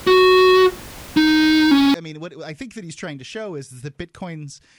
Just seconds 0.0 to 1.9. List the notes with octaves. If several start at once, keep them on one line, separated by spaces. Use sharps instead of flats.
F#4
D#4
C#4